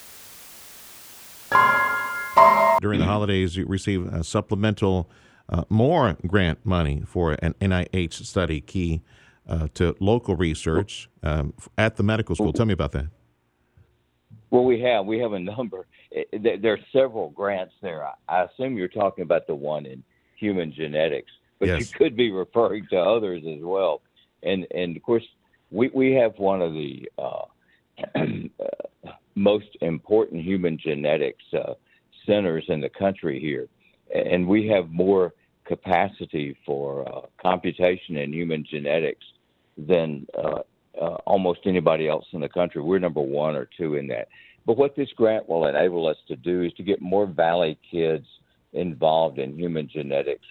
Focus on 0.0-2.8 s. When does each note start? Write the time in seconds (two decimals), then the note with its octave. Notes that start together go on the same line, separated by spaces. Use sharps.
1.52 C6 F6 G#6
2.37 E5 A#5 C6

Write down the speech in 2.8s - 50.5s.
during the holidays you receive a supplemental uh, more grant money for an NIH study key uh, to local research um, at the medical school. Tell me about that. Well, we have we have a number. There are several grants there. I assume you're talking about the one in human genetics, but Yes. you could be referring to others as well. And and of course, we we have one of the uh, most important human genetics uh, centers in the country here, and we have more capacity for uh, computation in human genetics than uh, uh, almost anybody else in the country. We're number one or two in that. But what this grant will enable us to do is to get more Valley kids involved in human genetics